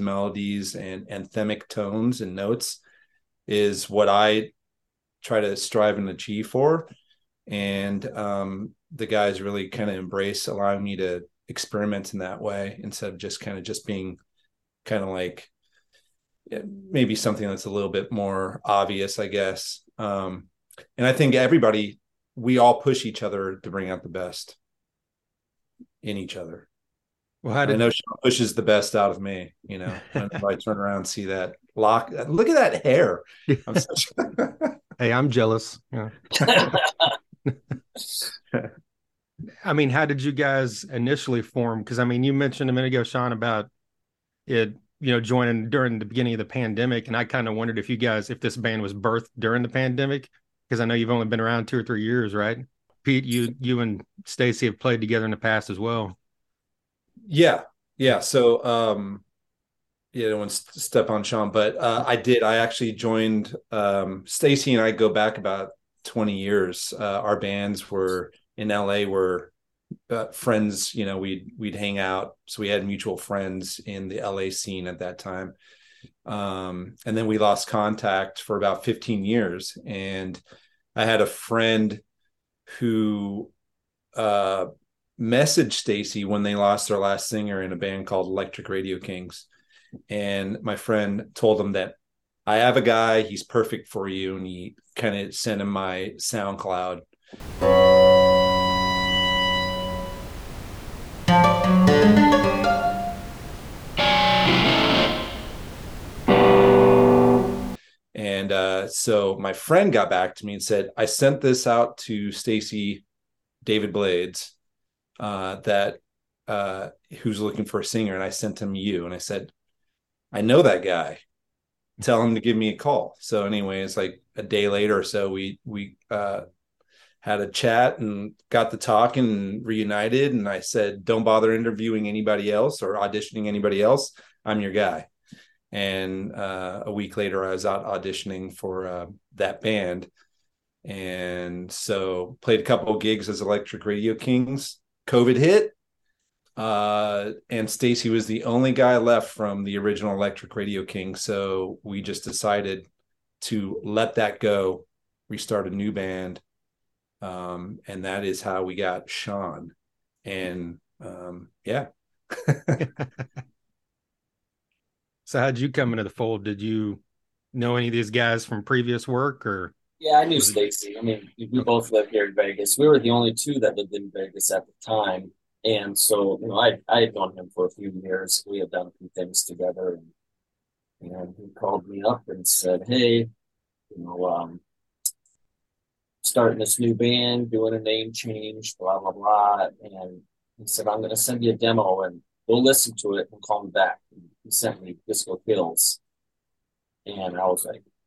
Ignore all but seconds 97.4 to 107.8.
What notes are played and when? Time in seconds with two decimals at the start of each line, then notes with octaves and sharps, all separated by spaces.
97.61 F#2 B4 C#5 B5
101.28 F3
101.44 D5
101.64 F#3
101.87 D3
102.02 G#3
102.16 D4
102.32 C#5
102.44 G3
102.64 F5
103.99 F#3 D5 G#5
104.45 G#2 C3 F#3 C4 E4 F4
104.64 A3 B3 C#4 D#4 E4 A4
104.94 A3 F4 A4 C5 C#5 D#5
106.28 B2 G3 B3